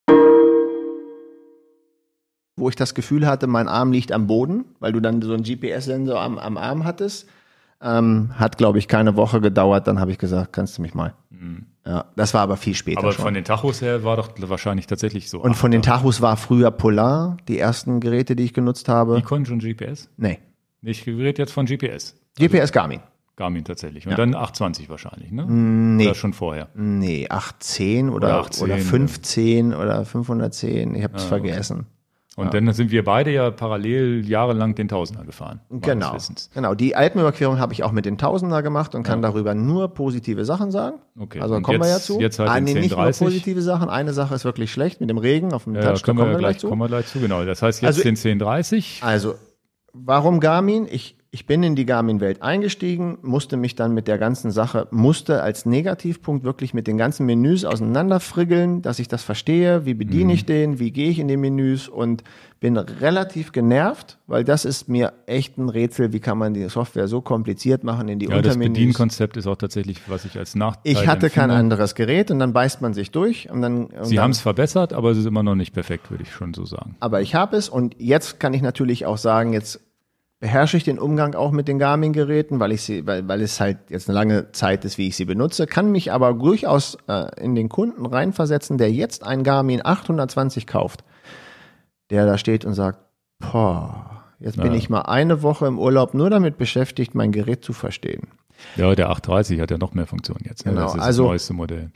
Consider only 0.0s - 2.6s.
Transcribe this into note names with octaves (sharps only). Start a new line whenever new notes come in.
D4 E4 A#4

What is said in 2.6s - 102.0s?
wo ich das Gefühl hatte, mein Arm liegt am Boden, weil du dann so einen GPS-Sensor am, am Arm hattest. Ähm, hat, glaube ich, keine Woche gedauert. Dann habe ich gesagt, kannst du mich mal. Mhm. Ja, das war aber viel später. Aber schon. von den Tachos her war doch wahrscheinlich tatsächlich so. Und von den Tachos war früher Polar, die ersten Geräte, die ich genutzt habe. Die konnten schon GPS? Nee. Ich rede jetzt von GPS. GPS Garmin. Garmin tatsächlich. Und ja. dann 820 wahrscheinlich, ne? Nee. Oder schon vorher? Nee, 810 oder, oder, 18, oder 510 oder, oder 510. Ich habe es ah, vergessen. Okay. Und ja. dann sind wir beide ja parallel jahrelang den Tausender gefahren. Genau. Genau. Die Alpenüberquerung habe ich auch mit den Tausender gemacht und kann ja. darüber nur positive Sachen sagen. Okay. Also kommen jetzt, wir ja zu. Jetzt halt ah, nee, nicht nur positive Sachen. Eine Sache ist wirklich schlecht mit dem Regen auf dem ja, Touch. Kommen wir, gleich, gleich zu. Kommen wir gleich zu. Genau. Das heißt jetzt also, den 1030. Also warum Garmin? Ich ich bin in die Garmin-Welt eingestiegen, musste mich dann mit der ganzen Sache, musste als Negativpunkt wirklich mit den ganzen Menüs auseinanderfriggeln, dass ich das verstehe, wie bediene mhm. ich den, wie gehe ich in den Menüs und bin relativ genervt, weil das ist mir echt ein Rätsel, wie kann man die Software so kompliziert machen in die ja, Untermenüs. Das Bedienkonzept ist auch tatsächlich, was ich als Nachteil Ich hatte empfinde. kein anderes Gerät und dann beißt man sich durch und dann. Und Sie haben es verbessert, aber es ist immer noch nicht perfekt, würde ich schon so sagen. Aber ich habe es und jetzt kann ich natürlich auch sagen, jetzt beherrsche ich den Umgang auch mit den Garmin-Geräten, weil ich sie, weil, weil es halt jetzt eine lange Zeit ist, wie ich sie benutze, kann mich aber durchaus äh, in den Kunden reinversetzen, der jetzt ein Garmin 820 kauft, der da steht und sagt, boah, jetzt ja. bin ich mal eine Woche im Urlaub nur damit beschäftigt, mein Gerät zu verstehen. Ja, der 830 hat ja noch mehr Funktionen jetzt. Ne? Genau, also, das neueste Modell.